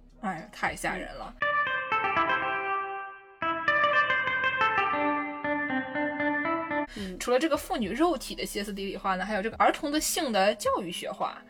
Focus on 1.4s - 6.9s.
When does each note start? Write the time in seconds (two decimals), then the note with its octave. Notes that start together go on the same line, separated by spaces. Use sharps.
1.42 D5
1.67 C5
1.92 A4
2.04 G4
2.17 E4
2.29 C5
2.42 G4
3.42 E4
3.68 D5
3.84 D5
3.93 C5
4.10 C5
4.27 C5
4.44 C5
4.61 A4
4.78 G4
4.93 D4
5.44 D4
5.70 C4
5.95 D4
6.20 D4
6.45 E4
6.71 D4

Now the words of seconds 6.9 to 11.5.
嗯除了这个妇女肉体的歇斯底里化呢，还有这个儿童的性的教育学化。